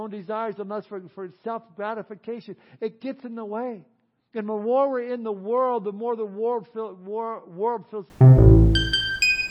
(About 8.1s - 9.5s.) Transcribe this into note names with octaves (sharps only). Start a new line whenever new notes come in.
C3
A1
G6
G6
D#7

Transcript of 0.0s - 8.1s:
own desires, and lust for, for self gratification. It gets in the way. And the more we're in the world, the more the world, fill, war, world fills